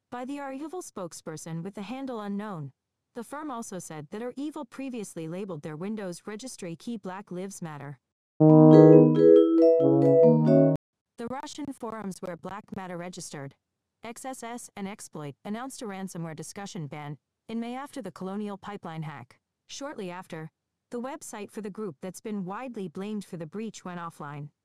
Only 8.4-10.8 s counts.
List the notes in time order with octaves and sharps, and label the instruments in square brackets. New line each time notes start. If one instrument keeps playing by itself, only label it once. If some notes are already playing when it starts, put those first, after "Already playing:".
Already playing: [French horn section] D#3
[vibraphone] B3
E4 G#4 B4
B3
E4 G#4 B4
E4
B4 E5
[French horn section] C#3 [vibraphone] E4
[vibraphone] B4 E5
[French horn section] D#3 [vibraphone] A#3
[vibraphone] C#4 F#4 C#5 E5